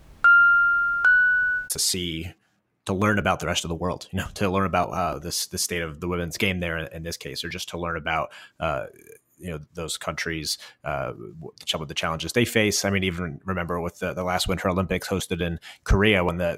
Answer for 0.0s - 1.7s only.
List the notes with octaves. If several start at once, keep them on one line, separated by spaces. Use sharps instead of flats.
F6
F#6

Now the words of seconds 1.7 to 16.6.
to see to learn about the rest of the world, you know, to learn about uh, this the state of the women's game there in this case, or just to learn about uh, you know those countries uh, some of the challenges they face. I mean, even remember with the, the last Winter Olympics hosted in Korea when the,